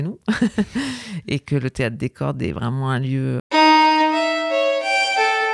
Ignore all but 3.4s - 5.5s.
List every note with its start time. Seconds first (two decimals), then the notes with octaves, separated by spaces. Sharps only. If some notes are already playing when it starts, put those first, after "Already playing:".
3.52 D#4
4.13 E5
4.50 C#5
4.82 G5
5.18 A4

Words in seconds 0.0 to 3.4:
nous et que le théâtre des cordes est vraiment un lieu